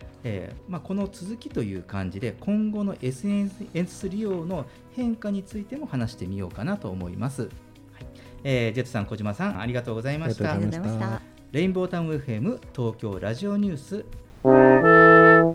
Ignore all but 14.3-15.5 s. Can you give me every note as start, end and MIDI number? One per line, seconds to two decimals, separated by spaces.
14.45 14.76 48
14.45 14.80 62
14.45 14.80 63
14.82 15.48 52
14.82 15.39 69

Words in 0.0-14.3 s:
えーまあ、この続きという感じで今後の SNS 利用の変化についても話してみようかなと思います。はいえージェットさん、小島さん、ありがとうございました。ありがとうございました レインボータウン FM 東京ラジオニュース